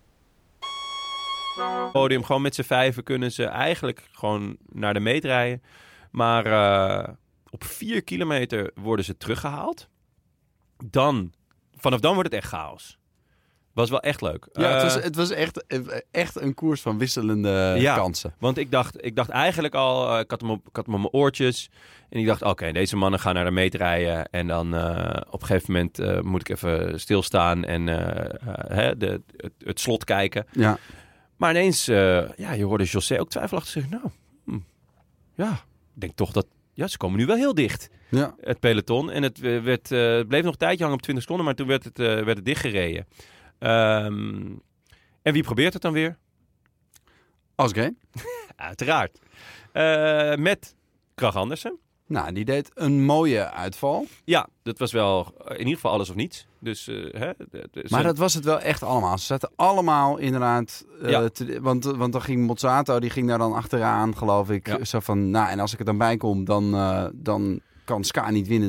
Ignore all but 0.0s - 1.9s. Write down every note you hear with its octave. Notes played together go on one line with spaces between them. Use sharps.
C#6
F#3 B3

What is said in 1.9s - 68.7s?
podium. Gewoon met z'n vijven kunnen ze eigenlijk gewoon naar de meet rijden. Maar eh, op vier kilometer worden ze teruggehaald. Dan, vanaf dan wordt het echt chaos. Was wel echt leuk. Ja, het Eh, was, het was echt, echt een koers van wisselende Ja. kansen. Want ik dacht, ik dacht eigenlijk al, eh, ik, had hem op, ik had hem op mijn oortjes. En ik dacht, oké, deze mannen gaan naar de meet rijden. En dan eh, op een gegeven moment eh, moet ik even stilstaan en eh, eh, hè, de, het, het slot kijken. Ja. Maar ineens, eh, ja, je hoorde José ook twijfelachtig zeggen, nou, hm, ja, ik denk toch dat, ja, ze komen nu wel heel dicht, ja. het peloton. En het eh, werd, eh, bleef nog een tijdje hangen op 20 seconden, maar toen werd het, eh, werd het dichtgereden. Ehm, en wie probeert het dan weer? Asgreen. Uiteraard. Eh, met Krach Andersen. Nou, die deed een mooie uitval. Ja, dat was wel in ieder geval alles of niets. Dus, eh, hè, Maar dat was het wel echt allemaal. Ze zaten allemaal inderdaad... eh, Ja. te- want, want dan ging Mozzato, die ging daar dan achteraan, geloof ik. Ja. Zo van, nou, en als ik er dan bij kom, dan, dan kan Ska niet winnen.